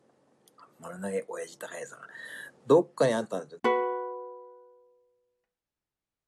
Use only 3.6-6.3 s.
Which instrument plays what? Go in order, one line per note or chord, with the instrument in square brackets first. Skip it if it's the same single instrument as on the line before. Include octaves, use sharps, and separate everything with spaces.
[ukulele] F#4 B4